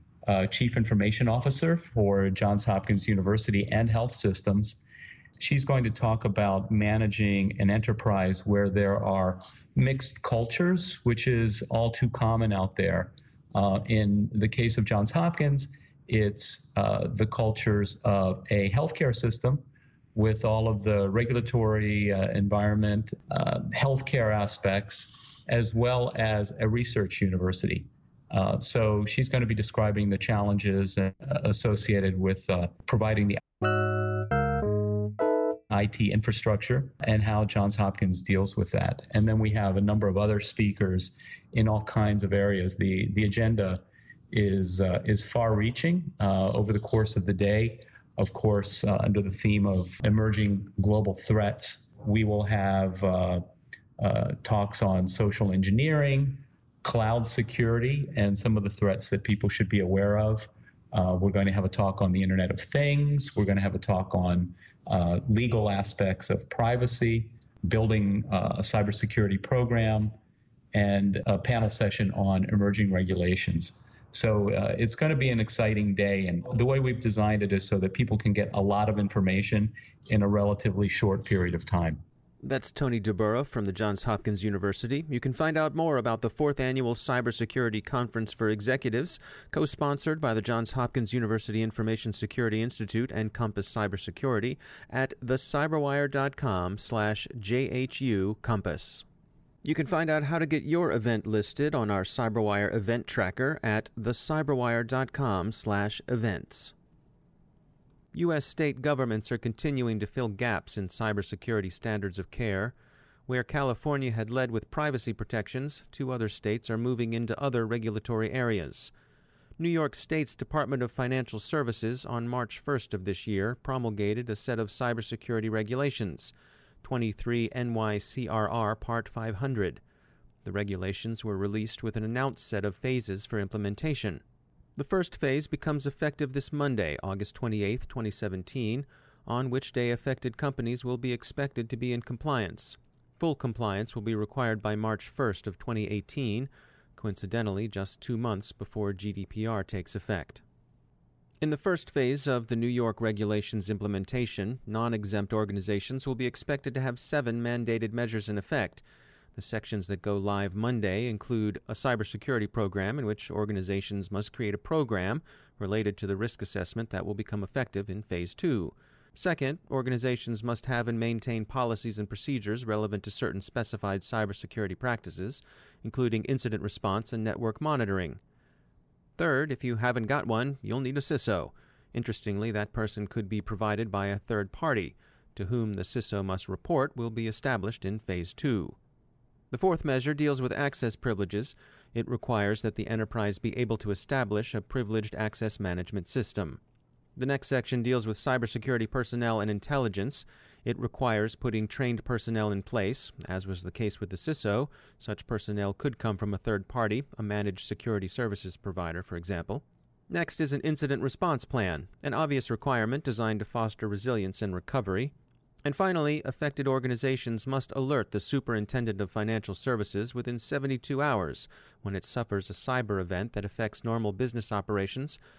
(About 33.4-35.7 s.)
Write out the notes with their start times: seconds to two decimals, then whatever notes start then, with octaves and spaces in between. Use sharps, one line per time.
33.62 G#2 F#4 C#5 D#5 E6 F#6
34.31 C#2 A#4 F5 E6 G6
34.62 G#2 G#3
35.19 D#4 A4 B4 E5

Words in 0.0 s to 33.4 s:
uh, Chief Information Officer for Johns Hopkins University and Health Systems. She's going to talk about managing an enterprise where there are mixed cultures, which is all too common out there. Uh, in the case of Johns Hopkins, it's uh, the cultures of a healthcare system with all of the regulatory uh, environment, uh, healthcare aspects, as well as a research university. Uh, so she's going to be describing the challenges uh, associated with uh, providing the